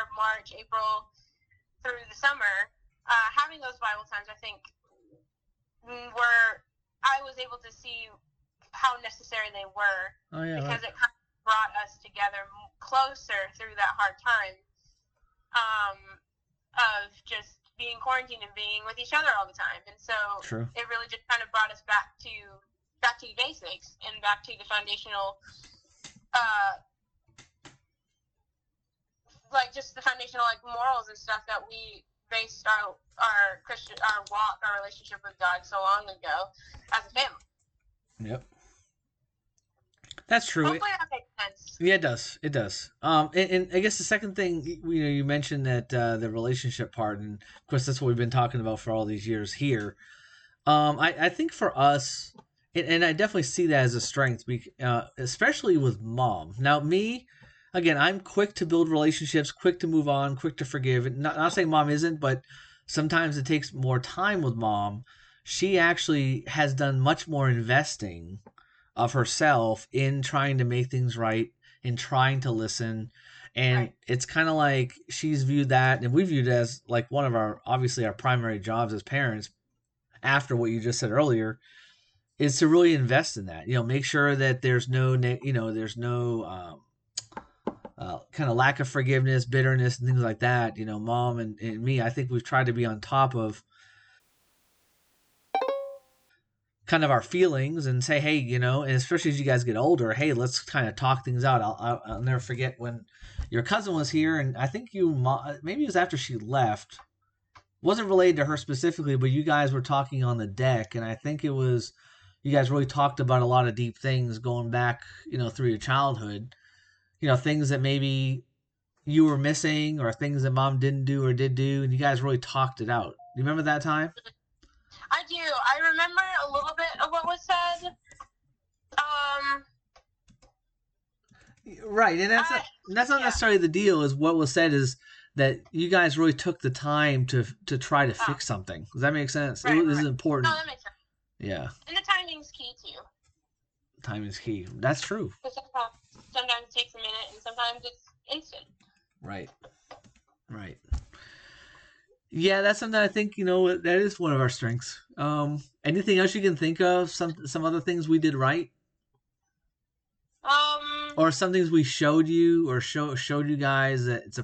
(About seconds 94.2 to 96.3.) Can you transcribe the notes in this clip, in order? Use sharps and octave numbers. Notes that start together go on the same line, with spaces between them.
G5
C5
C#5